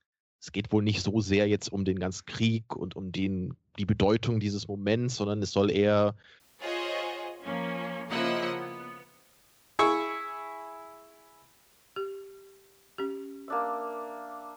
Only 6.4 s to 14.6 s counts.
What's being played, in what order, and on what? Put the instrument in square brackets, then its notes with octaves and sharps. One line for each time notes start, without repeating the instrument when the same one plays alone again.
[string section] F4 G#4 C5 C#5 D#5 F#5
F3 A#3 C#4
C#3 F3 A#3 E4 D#5 F#5
B3
[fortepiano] E4 G#4 E5 C#6
[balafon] G4
C#4 G4
[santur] A#3 D4 E5